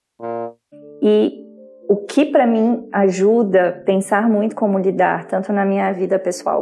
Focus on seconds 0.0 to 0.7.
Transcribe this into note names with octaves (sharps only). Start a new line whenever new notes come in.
A#2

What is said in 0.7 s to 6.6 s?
E o que para mim ajuda a pensar muito como lidar, tanto na minha vida pessoal